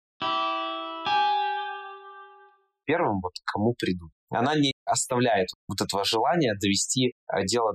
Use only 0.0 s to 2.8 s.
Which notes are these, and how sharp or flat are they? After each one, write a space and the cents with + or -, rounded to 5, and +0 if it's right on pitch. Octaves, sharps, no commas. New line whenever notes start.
E4 -10 G4 -25
G4 +0 G#5 +0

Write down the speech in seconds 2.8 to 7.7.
первым, вот кому приду. Она не оставляет вот этого желания довести э, дело